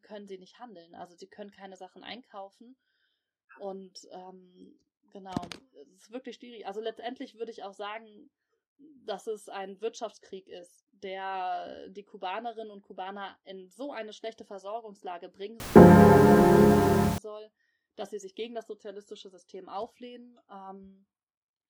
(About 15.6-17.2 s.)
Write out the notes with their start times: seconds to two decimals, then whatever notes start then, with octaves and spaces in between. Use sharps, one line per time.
15.76 C#2 G2 F3 G#3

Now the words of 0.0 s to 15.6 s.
können sie nicht handeln. Also sie können keine Sachen einkaufen. Und ähm, genau, es ist wirklich schwierig. Also letztendlich würde ich auch sagen, dass es ein Wirtschaftskrieg ist, der die Kubanerinnen und Kubaner in so eine schlechte Versorgungslage bringen